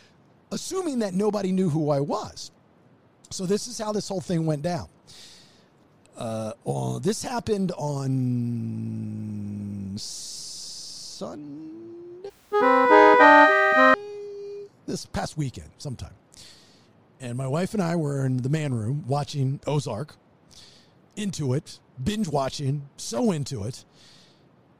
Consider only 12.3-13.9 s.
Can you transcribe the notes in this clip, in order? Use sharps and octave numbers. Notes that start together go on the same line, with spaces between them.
G#4
C4 B4
D#4 G#4
D4 D#5 G5
G4
C4